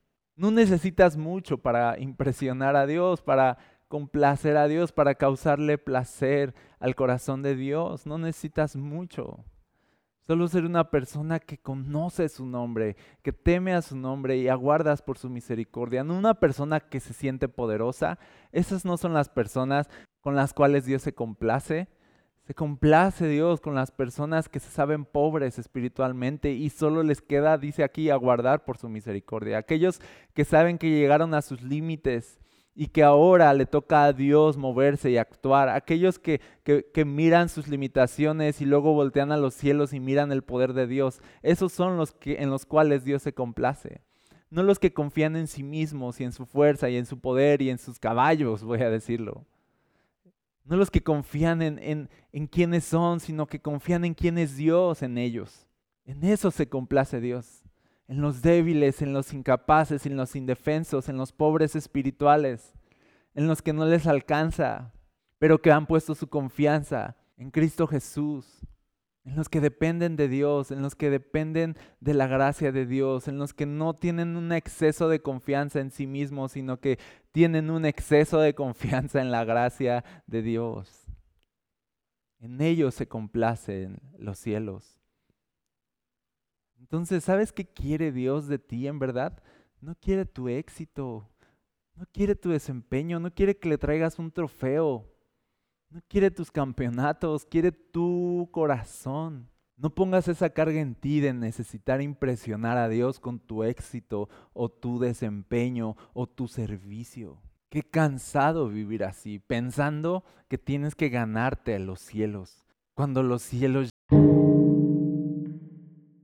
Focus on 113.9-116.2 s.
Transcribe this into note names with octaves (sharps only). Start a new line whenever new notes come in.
D3 D#3 F3 G#3